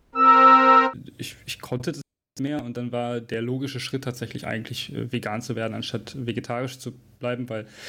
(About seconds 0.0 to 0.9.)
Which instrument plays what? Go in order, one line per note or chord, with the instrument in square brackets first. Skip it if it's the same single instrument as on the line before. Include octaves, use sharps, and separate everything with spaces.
[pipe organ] C4 A#4 [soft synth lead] E6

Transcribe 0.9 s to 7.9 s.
ich, ich konnte das mehr und dann war der logische Schritt tatsächlich eigentlich äh, vegan zu werden, anstatt vegetarisch zu bleiben, weil